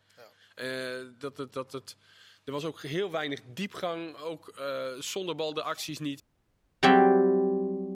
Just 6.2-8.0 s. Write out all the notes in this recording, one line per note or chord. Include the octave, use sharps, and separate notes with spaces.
F#3 G3 C4 E4 G4